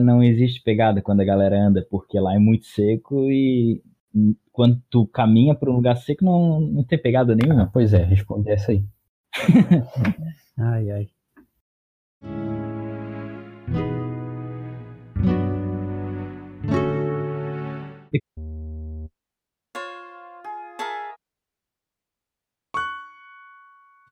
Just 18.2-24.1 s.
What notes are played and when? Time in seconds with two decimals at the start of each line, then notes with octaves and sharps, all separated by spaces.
18.37 D#2
19.75 F4 C5 C#5
20.44 G#4
20.79 G#4 A#4 E5 G#5 A5 C#6
22.74 C#6 F#6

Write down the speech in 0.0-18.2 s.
não existe pegada quando a galera anda, porque lá é muito seco e quando tu caminha para um lugar seco não, não tem pegada nenhuma. Ah, pois é, responde essa aí. ai, ai. Eu